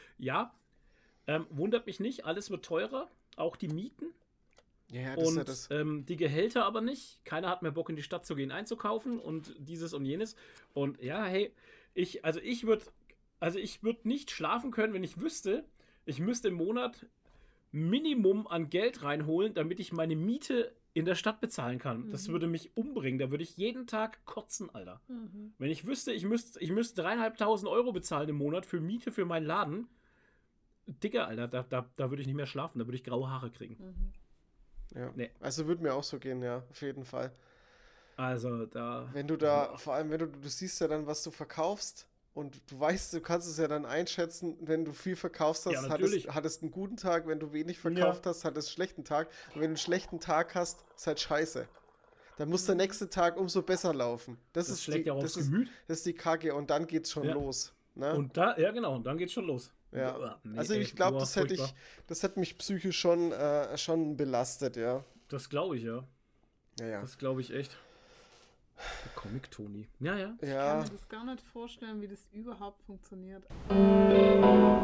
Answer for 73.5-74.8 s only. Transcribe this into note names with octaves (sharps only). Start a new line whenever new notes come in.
G2 A3
G3 B4 C5
B2 G#3 A#3 D#4 F#4 A4 B4